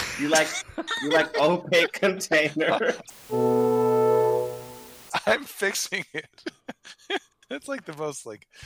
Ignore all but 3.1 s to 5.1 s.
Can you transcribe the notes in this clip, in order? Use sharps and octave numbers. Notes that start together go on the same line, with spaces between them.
B2 B3 A4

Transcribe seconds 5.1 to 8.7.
I'm fixing it. That's like the most like